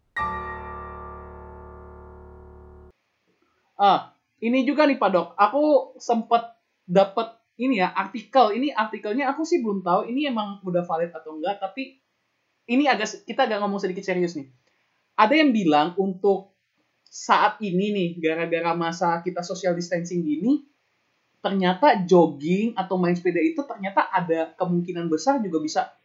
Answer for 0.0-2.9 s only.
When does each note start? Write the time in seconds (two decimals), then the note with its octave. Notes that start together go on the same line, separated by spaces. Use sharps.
0.16 D1 A5 D6 A#6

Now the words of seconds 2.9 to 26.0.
Ah, ini juga nih Pak Dok, aku sempat dapat ini ya artikel. Ini artikelnya aku sih belum tahu ini emang udah valid atau enggak, tapi ini agak kita agak ngomong sedikit serius nih. Ada yang bilang untuk saat ini nih gara-gara masa kita social distancing gini ternyata jogging atau main sepeda itu ternyata ada kemungkinan besar juga bisa